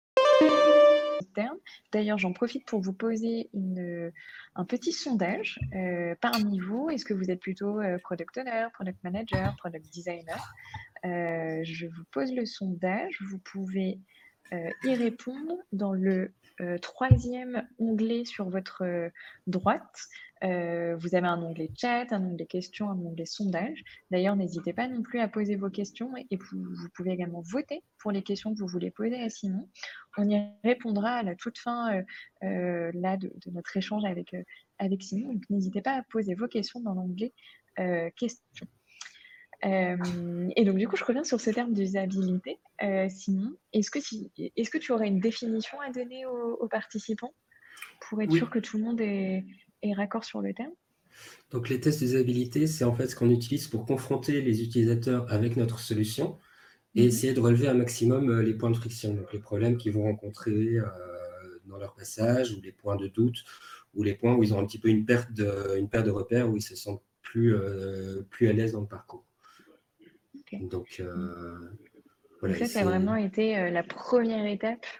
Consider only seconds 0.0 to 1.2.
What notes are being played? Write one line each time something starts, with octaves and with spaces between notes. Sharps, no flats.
C5
D5
C5
D#4
D5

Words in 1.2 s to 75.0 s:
terme. D'ailleurs, j'en profite pour vous poser une, un petit sondage par niveau. Est-ce que vous êtes plutôt product owner, product manager, product designer? Je vous pose le sondage. Vous pouvez y répondre dans le troisième onglet sur votre droite. Euh, vous avez un onglet chat, un onglet questions, un onglet sondage. D'ailleurs, n'hésitez pas non plus à poser vos questions et vous, pouvez également voter pour les questions que vous voulez poser à Simon. On y répondra à la toute fin euh, euh, là de, notre échange avec, avec Simon. Donc, n'hésitez pas à poser vos questions dans l'onglet questions. Et donc, du coup, je reviens sur ce terme d'usabilité. Simon, est-ce que, est que tu aurais une définition à donner aux, participants pour être sûr que tout le monde est raccord sur le terme? Donc les tests d'usabilité, c'est en fait ce qu'on utilise pour confronter les utilisateurs avec notre solution et mhm. essayer de relever un maximum euh, les points de friction, donc les problèmes qu'ils vont rencontrer euh, dans leur passage, ou les points de doute, ou les points où ils ont un petit peu une perte de, une perte de repères, où ils se sentent plus, euh, plus à l'aise dans le parcours. Donc, ça, ça a vraiment été euh, la première étape